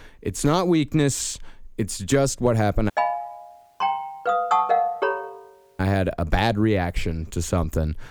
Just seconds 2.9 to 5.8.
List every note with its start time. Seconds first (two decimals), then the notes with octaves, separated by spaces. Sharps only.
2.97 D#5 F5 G#5 B5
3.80 G5 A#5 C6
4.26 B4 F5 D#6
4.51 F#5 A5 C#6 D#6 E6
4.69 A#4 D#5 F5 F#5
5.02 G4 A4 C#5 A#5 B5